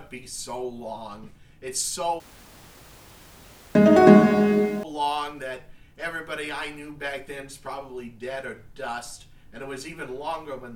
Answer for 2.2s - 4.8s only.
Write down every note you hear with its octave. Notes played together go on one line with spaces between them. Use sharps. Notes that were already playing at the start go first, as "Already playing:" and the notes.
G#3
D#4
F#4
G#3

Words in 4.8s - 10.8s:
long that everybody I knew back then is probably dead or dust. And it was even longer when